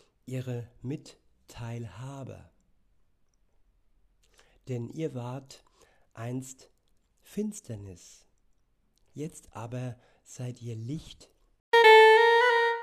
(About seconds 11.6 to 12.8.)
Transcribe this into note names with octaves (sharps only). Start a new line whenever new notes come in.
A#4
A4
A#4
B4
A#4